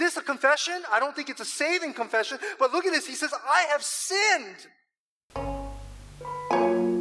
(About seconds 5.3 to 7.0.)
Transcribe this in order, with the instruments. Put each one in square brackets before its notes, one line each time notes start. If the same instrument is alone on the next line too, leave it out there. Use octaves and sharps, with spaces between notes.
[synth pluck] G1 [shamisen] C#4
[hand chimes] B4 B5
[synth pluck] F#3 A#3 [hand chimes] F4 [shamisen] C#5 G#5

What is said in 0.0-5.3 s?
this a confession? I don't think it's a saving confession, but look at this. He says, I have sinned